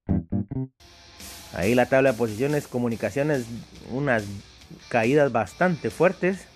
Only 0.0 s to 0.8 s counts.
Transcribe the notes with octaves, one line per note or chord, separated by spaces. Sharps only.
E2 G2
G2 A#2
C#3
C3